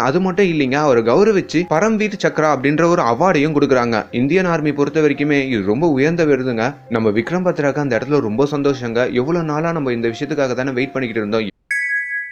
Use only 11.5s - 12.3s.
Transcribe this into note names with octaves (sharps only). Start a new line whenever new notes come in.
G#6 B6 C#7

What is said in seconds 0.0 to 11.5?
அது மட்டும் இல்லைங்க அவரை கௌரவிச்சு பரம்வீர் சக்ரா அப்படின்ற ஒரு அவார்டையும் கொடுக்குறாங்க. இந்தியன் ஆர்மி பொறுத்த வரைக்குமே இது ரொம்ப உயர்ந்த விருதுங்க. நம்ம விக்ரம் பத்ராக்கு அந்த இடத்துல ரொம்ப சந்தோஷங்க. எவ்வளவு நாளா நம்ம இந்த விஷயத்துக்காக தானே வெயிட் பண்ணிக்கிட்டு இருந்தோம்.